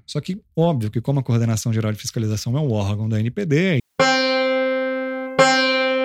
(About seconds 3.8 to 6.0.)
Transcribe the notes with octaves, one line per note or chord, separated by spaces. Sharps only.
C4
C4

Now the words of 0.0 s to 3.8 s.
Só que, óbvio que, como a Coordenação Geral de Fiscalização é um órgão da NPD